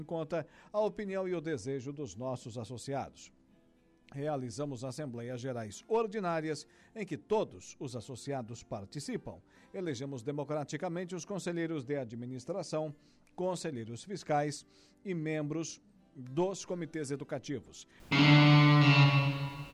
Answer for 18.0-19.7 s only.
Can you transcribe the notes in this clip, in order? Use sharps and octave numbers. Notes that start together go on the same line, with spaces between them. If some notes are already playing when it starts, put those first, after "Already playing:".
C#3
D3
C#3